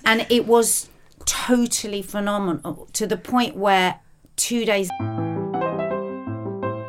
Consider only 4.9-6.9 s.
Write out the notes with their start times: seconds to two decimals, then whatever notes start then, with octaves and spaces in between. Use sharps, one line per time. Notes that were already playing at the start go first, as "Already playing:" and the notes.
Already playing: G5
5.00 A2
5.18 E3
5.36 G3
5.54 E3 F#5
5.61 C5
5.66 D#5
5.72 G3
5.79 E5
5.90 G3 C5
6.09 C4
6.27 A2
6.45 G3
6.63 A2 C5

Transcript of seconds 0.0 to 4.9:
and it was totally phenomenal to the point where two days